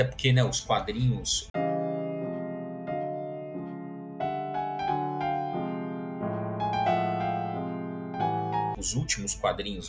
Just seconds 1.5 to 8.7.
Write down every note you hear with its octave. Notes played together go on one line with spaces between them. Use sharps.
C#3 E3 G3 D#5 F5
C3 F3 G#3
D3 F#3 D#5 F5
C#3 F3 G#3
D3 G3 E5 F#5
F#5 G#5
G5
D3 F#3 F#5 G#5
F5 G5
C3 F3 G#3
A2 F3 G#3
G#5
G5
A2 F3 G#3 E5 F#5
F5 G5
C3 F3 G#3
G5
A2 E3 G3 F#5 G#5
G#5 A#5